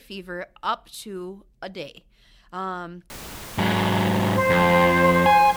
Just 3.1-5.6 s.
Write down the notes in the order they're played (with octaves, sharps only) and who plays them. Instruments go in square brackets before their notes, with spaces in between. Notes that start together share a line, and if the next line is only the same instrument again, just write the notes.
[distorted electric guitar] G#2 F#3
[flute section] C5
[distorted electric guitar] F2
G#5